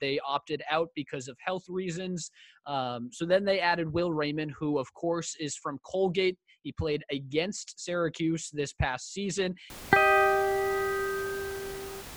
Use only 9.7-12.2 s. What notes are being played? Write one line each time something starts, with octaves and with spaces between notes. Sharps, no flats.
G4 D#5